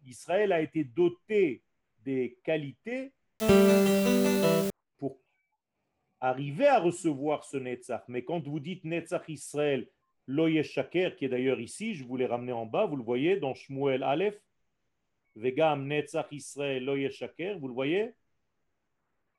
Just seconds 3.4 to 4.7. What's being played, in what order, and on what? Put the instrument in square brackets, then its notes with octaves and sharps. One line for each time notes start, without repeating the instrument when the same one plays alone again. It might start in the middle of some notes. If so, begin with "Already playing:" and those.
Already playing: [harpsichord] A3
[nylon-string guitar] G3 [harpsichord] G4
[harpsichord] D4
G4
B3
D4
E3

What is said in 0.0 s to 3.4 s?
Israël a été doté des qualités